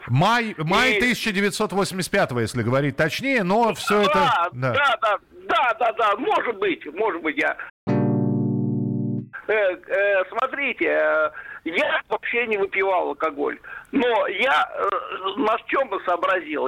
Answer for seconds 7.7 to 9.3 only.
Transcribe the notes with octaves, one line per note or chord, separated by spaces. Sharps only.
A#2 C#3 G3 A#3 D4 F#4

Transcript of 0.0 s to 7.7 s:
Май, май и... 1985 если говорить точнее, но все да, это... Да, да, да, да, да, да, может быть, может быть, я...